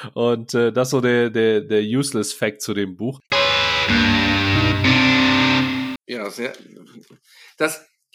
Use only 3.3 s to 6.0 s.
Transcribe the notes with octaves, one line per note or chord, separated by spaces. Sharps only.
G#4 B4 C#5 C6
C#2 G2 A#3 F#6
C2 B2 D#4
C3 C4 D4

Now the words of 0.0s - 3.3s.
Und äh, das ist so der, der, der useless Fact zu dem Buch.